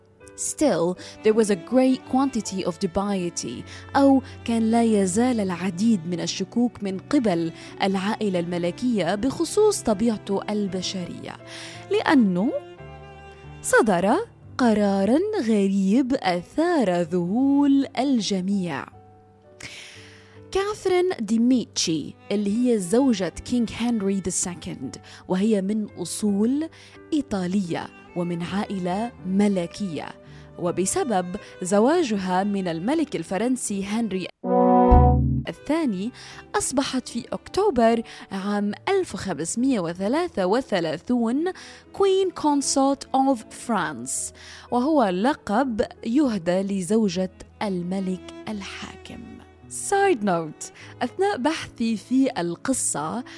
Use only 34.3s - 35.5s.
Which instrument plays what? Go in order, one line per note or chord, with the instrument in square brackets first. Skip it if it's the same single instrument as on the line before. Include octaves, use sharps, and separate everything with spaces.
[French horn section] F#3 B3
[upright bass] D2 C3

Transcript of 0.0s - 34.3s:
Still, there was a great quantity of dubiety. أو كان لا يزال العديد من الشكوك من قبل العائلة الملكية بخصوص طبيعته البشرية. لأنه أصدر قرارا غريب أثار ذهول الجميع. كاثرين دي ميديتشي اللي هي زوجة King هنري II وهي من أصول إيطالية ومن عائلة ملكية. وبسبب زواجها من الملك الفرنسي هنري